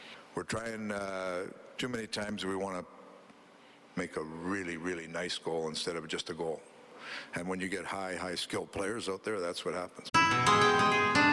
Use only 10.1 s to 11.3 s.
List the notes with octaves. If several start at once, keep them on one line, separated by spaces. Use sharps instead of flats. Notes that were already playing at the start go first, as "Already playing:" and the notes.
E4
B2
G#3
G5
G#3
G#4
D4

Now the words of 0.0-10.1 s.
we're trying uh, too many times we want to make a really, really nice goal instead of just a goal. And when you get high, high skilled players out there, that's what happens.